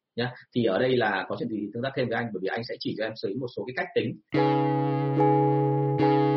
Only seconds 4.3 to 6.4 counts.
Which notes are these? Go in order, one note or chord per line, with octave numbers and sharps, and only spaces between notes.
C#3 D#4 G#4 B4 G#5
D#4 G#4 B4 G#5
C#3 D#4 G#4 B4 G#5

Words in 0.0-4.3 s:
nhá. Thì ở đây là có chuyện gì thì tương tác thêm với anh bởi vì anh sẽ chỉ cho em xử lý một số cái cách tính